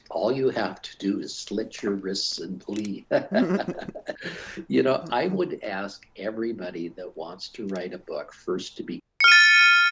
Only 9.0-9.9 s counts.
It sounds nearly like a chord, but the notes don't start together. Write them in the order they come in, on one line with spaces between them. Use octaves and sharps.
C#7 F6 D#7 A6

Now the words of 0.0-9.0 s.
All you have to do is slit your wrists and bleed. you know, I would ask everybody that wants to write a book first to be